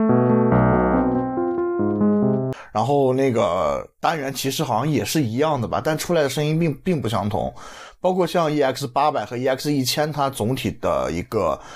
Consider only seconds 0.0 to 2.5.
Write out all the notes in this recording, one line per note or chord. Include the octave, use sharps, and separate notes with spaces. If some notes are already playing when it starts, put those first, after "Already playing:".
Already playing: A3
B2
A3
B1
B2
C4
C4
F4
F4
G#2
G#3
C3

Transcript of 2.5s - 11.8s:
然后那个单元其实好像也是一样的吧，但出来的声音并并不相同。包括像 EX 八百和 EX 一千，它总体的一个